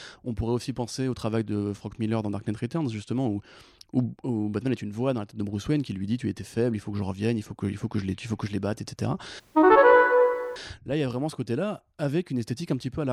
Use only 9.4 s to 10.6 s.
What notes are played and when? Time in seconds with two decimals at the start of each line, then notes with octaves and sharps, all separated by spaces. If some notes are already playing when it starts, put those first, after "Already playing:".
9.56 D#4
9.63 F#4
9.70 A4
9.77 C#5
9.83 B4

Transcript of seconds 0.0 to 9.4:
On pourrait aussi penser au travail de Frank Miller dans Dark Knight Returns, justement, où où, Batman est une voix dans la tête de Bruce Wayne qui lui dit tu étais faible, il faut que je revienne, il faut que, il faut que je les, il faut que je les batte, etc.